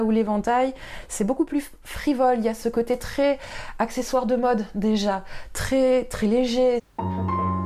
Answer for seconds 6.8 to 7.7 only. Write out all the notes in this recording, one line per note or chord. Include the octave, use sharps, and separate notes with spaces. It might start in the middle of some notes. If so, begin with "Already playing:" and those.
F#2 A#5
F#2
C6
F#2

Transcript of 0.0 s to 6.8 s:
où l'éventail, c'est beaucoup plus frivole. Il y a ce côté très accessoire de mode déjà, très très léger.